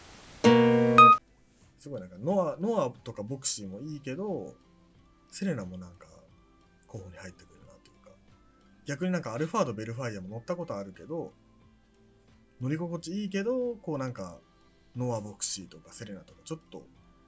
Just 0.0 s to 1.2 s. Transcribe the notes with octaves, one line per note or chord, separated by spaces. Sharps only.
B2 A#3
D#6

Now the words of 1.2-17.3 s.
すごいなんかノア、ノアとかボクシーもいいけど、セレナもなんか候補に入ってくるなというか、逆になんかアルファード、ベルファイアも乗ったことあるけど、乗り心地いいけど、こうなんか、ノアボクシーとかセレナとか、ちょっと